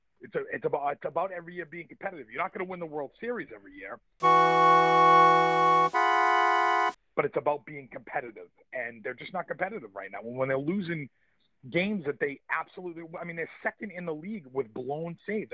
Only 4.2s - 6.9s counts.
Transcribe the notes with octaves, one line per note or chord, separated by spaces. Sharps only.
E3 F#4 C#6
F4 G#4 F#5 B5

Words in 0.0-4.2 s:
it's a, it's about it's about every year being competitive. You're not going to win the World Series every year,